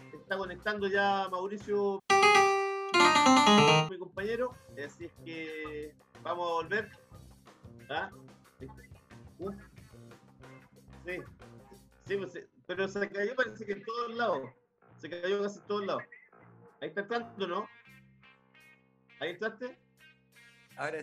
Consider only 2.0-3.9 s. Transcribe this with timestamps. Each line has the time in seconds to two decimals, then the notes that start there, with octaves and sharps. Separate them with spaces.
2.10 G4
2.23 G#4
2.35 G4
2.94 F4
3.00 D4
3.05 D#4
3.15 D4
3.26 C4
3.37 D4
3.47 G#3
3.58 D3
3.68 D#3